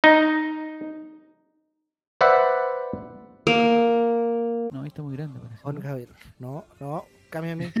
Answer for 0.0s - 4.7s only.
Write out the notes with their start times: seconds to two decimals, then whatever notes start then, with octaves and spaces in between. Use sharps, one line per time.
0.04 D#4
2.21 B4 C5 D5 E5 F#5
3.47 A#3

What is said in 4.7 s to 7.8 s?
No, ahí está muy grande, parece. Javier. No, no, cámbiame.